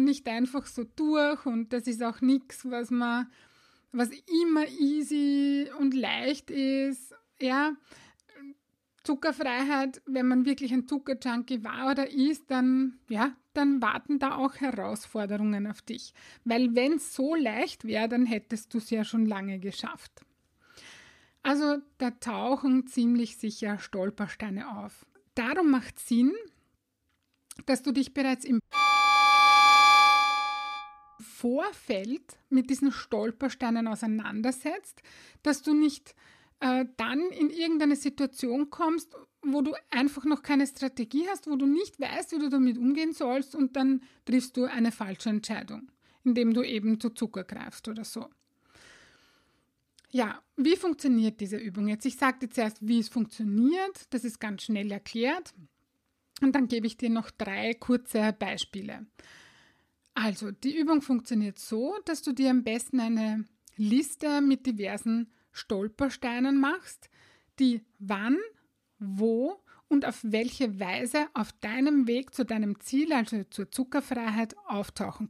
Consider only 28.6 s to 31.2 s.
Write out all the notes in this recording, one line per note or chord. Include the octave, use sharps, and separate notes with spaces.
G#5 D6